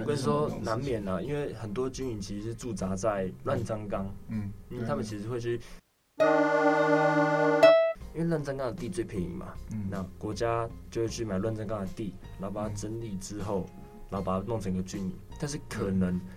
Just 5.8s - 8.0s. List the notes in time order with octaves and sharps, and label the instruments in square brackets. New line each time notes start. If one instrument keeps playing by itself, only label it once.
[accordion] D#3 D4 [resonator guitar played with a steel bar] D#5
[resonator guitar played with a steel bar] E5